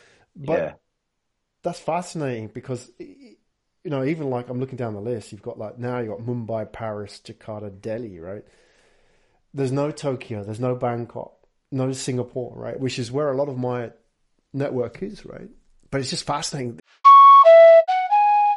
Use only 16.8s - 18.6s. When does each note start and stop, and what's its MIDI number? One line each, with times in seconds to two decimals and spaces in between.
17.05 17.42 85
17.45 17.79 76
17.88 18.09 78
18.11 18.52 80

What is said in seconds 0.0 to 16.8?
But yeah. that's fascinating because you know, even like I'm looking down the list, you've got like now you've got Mumbai, Paris, Jakarta, Delhi, right? There's no Tokyo, there's no Bangkok, no Singapore, right? Which is where a lot of my network is, right? But it's just fascinating.